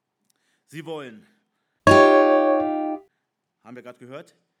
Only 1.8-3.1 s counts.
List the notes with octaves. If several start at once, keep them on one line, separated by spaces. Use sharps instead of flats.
D#4 F4 G4 C#5